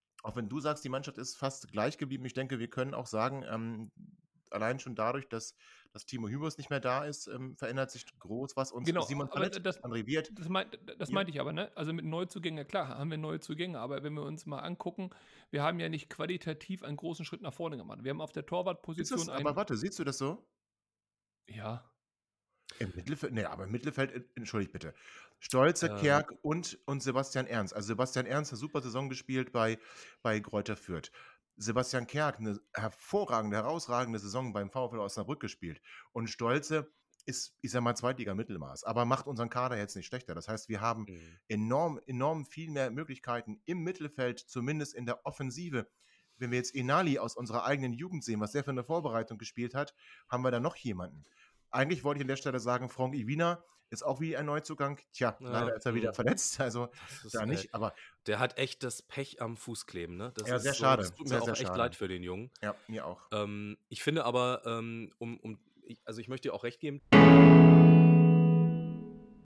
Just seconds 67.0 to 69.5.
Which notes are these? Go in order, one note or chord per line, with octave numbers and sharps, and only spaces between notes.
E3 G#3 A3 B3 C#4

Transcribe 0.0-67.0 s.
auch wenn du sagst, die Mannschaft ist fast gleich geblieben, ich denke, wir können auch sagen, ähm, allein schon dadurch, dass, dass Timo Hübers nicht mehr da ist, ähm, verändert sich groß was. Und genau, Simon Palett, das, André Wirt. Das, mein, das meinte ich aber, ne? Also mit Neuzugängen, klar, haben wir neue Zugänge, aber wenn wir uns mal angucken, wir haben ja nicht qualitativ einen großen Schritt nach vorne gemacht. Wir haben auf der Torwartposition. aber warte, siehst du das so? Ja. Im Mittelfeld, nee, aber im Mittelfeld, entschuldigt bitte. Stolze, ähm. Kerk und, und Sebastian Ernst. Also Sebastian Ernst hat super Saison gespielt bei, bei Kräuter Fürth. Sebastian Kerk eine hervorragende, herausragende Saison beim VfL Osnabrück gespielt. Und Stolze ist, ich sag mal, Zweitliga-Mittelmaß, aber macht unseren Kader jetzt nicht schlechter. Das heißt, wir haben Mhm. enorm, enorm viel mehr Möglichkeiten im Mittelfeld, zumindest in der Offensive. Wenn wir jetzt Enali aus unserer eigenen Jugend sehen, was der für eine Vorbereitung gespielt hat, haben wir da noch jemanden. Eigentlich wollte ich an der Stelle sagen, Frank Iwina ist auch wie ein Neuzugang. Tja, Ja, leider ist er wieder verletzt, also da nicht, aber Der hat echt das Pech am Fuß kleben, ne? Das Ja, ist sehr so, schade. Das tut Sehr, mir auch sehr echt schade. leid für den Jungen. ja, mir auch. Ähm, ich finde aber, ähm, um, um, ich, also ich möchte dir auch recht geben,